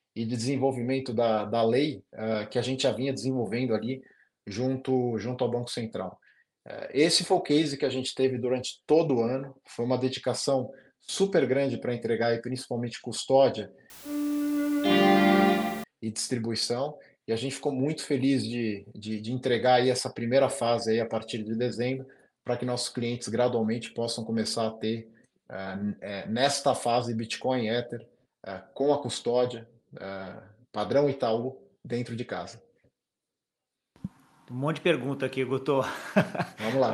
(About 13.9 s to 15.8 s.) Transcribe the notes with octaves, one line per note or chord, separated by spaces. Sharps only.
D4
D2 F3 G3 F4 G4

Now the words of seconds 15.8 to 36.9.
e distribuição, e a gente ficou muito feliz de, de, de entregar aí essa primeira fase aí a partir de dezembro, para que nossos clientes gradualmente possam começar a ter, nesta fase, Bitcoin Ether, com a custódia, padrão Itaú, dentro de casa. Um monte de pergunta aqui, Guto. Vamos lá.